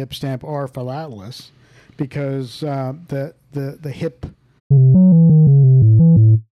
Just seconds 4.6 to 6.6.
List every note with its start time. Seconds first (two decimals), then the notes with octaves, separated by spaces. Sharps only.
4.70 C#3
4.77 C3
4.94 F#3
5.12 E3
5.29 D#3
5.47 C#3
5.63 C3
5.82 A2
5.99 E3
6.16 A2